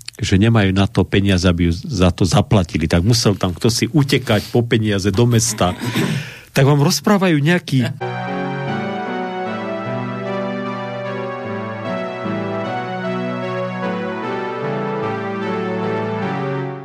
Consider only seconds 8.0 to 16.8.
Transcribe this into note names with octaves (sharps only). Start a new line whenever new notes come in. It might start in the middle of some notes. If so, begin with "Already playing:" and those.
Already playing: B2 F#3 G5
C#3 F#3
A2 G3 F#5
B2 F#3
A2 G3 E5
B2 G3
B2 G3 D5
B2 G3 D5
B2 G3 C#5
A2 G3
B2 F#3 E5
A2 E3 G3
B2 F#3 F#5
B2 F#3 E5
B2 F#3 C#5
A2 F#3 B4
B2 G3 A4
C#3 E3 G3
A2 G3 G4
A2 F#3 A4
A2 E3 G3 A4
C#3 F#3 G4